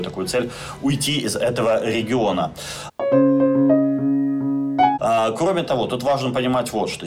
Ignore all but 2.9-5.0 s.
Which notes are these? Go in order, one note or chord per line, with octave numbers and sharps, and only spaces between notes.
C#5
C#3 C5
C5
C#3
D#5
C#3
C#3
F#5
G#5